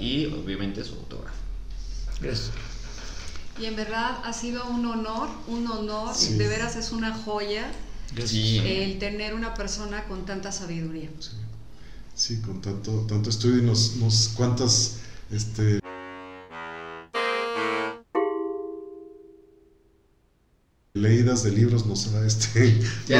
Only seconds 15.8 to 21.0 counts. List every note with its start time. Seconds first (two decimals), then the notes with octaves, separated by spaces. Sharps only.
15.83 F#2
16.50 E2
17.14 G#3 A#3 C4
17.55 A2
18.15 E4 G4 G#4 F5 C6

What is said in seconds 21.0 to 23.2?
leídas de libros nos ha este ya